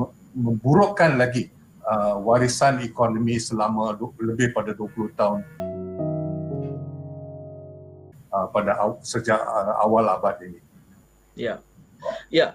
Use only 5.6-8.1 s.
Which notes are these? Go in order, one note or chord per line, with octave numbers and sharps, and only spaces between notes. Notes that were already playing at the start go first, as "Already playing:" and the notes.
Already playing: F#2 E5
F#2
D#3 D#5
F#2
C#3
C#3